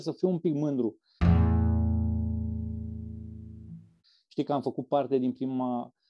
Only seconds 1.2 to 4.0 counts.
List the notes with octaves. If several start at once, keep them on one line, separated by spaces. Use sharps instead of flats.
E2 A2